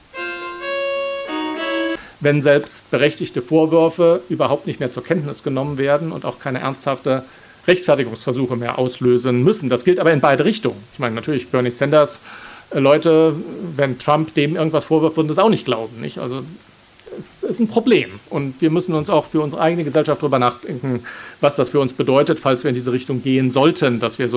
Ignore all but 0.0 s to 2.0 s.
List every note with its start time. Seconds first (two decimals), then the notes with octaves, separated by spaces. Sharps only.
0.14 F4 C5
0.61 C#5
1.27 D#4 F#4
1.56 E4 C#5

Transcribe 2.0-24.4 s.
wenn selbst berechtigte Vorwürfe überhaupt nicht mehr zur Kenntnis genommen werden und auch keine ernsthafte Rechtfertigungsversuche mehr auslösen müssen. Das gilt aber in beide Richtungen. Ich meine, natürlich Bernie Sanders, äh, Leute, wenn Trump dem irgendwas vorwirft, würden das auch nicht glauben. Nicht? Also es ist ein Problem. Und wir müssen uns auch für unsere eigene Gesellschaft darüber nachdenken, was das für uns bedeutet, falls wir in diese Richtung gehen sollten, dass wir so